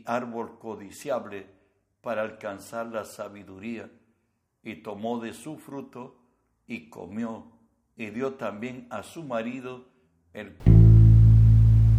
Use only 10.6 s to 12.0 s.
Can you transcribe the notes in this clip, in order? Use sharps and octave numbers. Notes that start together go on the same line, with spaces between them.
A1